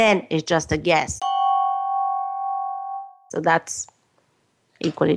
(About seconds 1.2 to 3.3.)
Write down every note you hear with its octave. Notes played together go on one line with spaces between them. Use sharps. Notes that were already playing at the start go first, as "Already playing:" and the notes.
F#5 G5 C#6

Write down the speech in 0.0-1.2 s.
then it's just a guess.